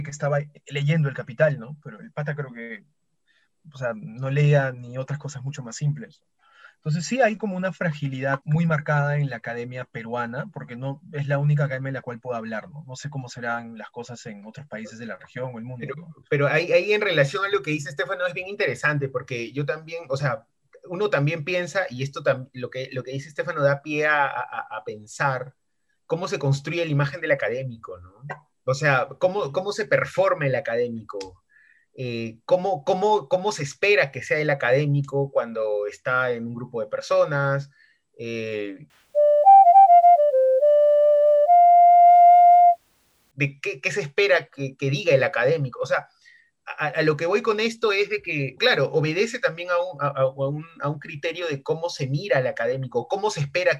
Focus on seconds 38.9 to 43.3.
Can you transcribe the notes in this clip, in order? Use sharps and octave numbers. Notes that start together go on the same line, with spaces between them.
D5
G5
F5
G5
F5
F5
D5
C5
D5
F5